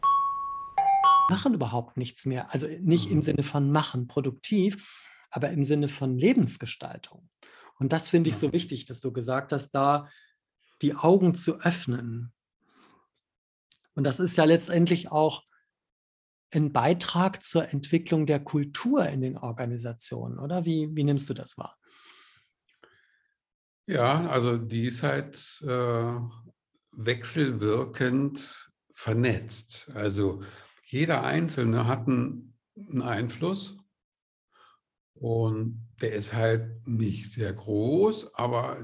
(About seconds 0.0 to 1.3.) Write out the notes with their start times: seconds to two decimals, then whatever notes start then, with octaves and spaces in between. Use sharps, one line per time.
0.03 C#6
0.78 G5
1.04 C#6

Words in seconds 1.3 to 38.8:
machen überhaupt nichts mehr. Also nicht mhm. im Sinne von machen, produktiv, aber im Sinne von Lebensgestaltung. Und das finde ich so wichtig, dass du gesagt hast, da die Augen zu öffnen. Und das ist ja letztendlich auch ein Beitrag zur Entwicklung der Kultur in den Organisationen, oder? Wie, wie nimmst du das wahr? Ja, also die ist halt äh, wechselwirkend vernetzt. Also jeder Einzelne hat einen, einen Einfluss und der ist halt nicht sehr groß, aber